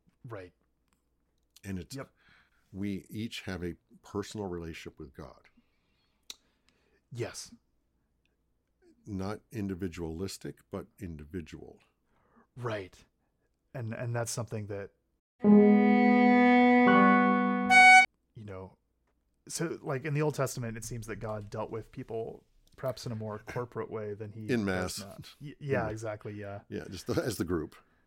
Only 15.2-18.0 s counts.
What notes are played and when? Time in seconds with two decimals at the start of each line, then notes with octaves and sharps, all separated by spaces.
15.44 G#3 B3
16.87 G3 C#6 F#6
17.70 F#5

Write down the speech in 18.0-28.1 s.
you know, so like in the Old Testament it seems that God dealt with people perhaps in a more corporate way than he In mass. now. Y- yeah, exactly, yeah. Yeah, just the, as the group.